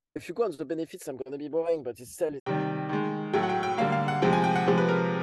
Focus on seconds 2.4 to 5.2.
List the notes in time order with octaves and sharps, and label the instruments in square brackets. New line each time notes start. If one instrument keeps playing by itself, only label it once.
[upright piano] C3 D#3 G3 G5
D#3 G#3
A2 F#3 A3 G5
F#5
G5
G5
D3 G3 A#3 F5
F5
F#5
C3 F3 G#3 G5
G#5
G5
F#5
C3 F3 G#3
B4
A#4